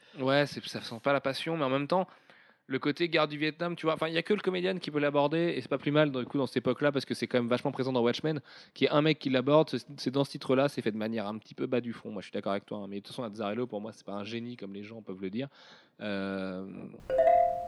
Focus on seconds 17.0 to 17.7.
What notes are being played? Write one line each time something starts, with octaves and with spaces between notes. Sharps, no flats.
C5
E5
F5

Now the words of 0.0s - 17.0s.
Ouais, ça sent pas la passion, mais en même temps, le côté guerre du Vietnam, tu vois, enfin, il y a que le comédien qui peut l'aborder, et c'est pas plus mal du coup dans cette époque-là, parce que c'est quand même vachement présent dans Watchmen, qui est un mec qui l'aborde, c'est, dans ce titre-là, c'est fait de manière un petit peu bas du fond. Moi, je suis d'accord avec toi, hein, mais de toute façon, Azzarello, pour moi, c'est pas un génie comme les gens peuvent le dire. Euh,